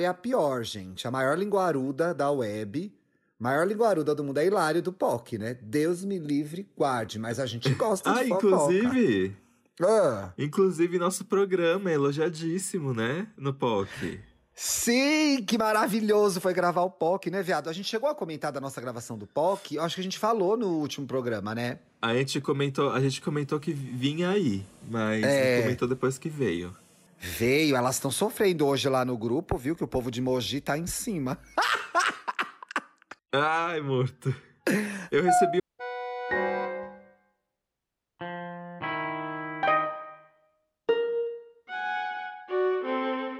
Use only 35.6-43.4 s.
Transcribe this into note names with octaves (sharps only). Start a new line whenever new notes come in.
B4 F#5
G3 F#4 C5 G#5 A#6
F3
D#3 E4
D#5 G5
A#4
F#5 G#5
F#4 D5
C4 A4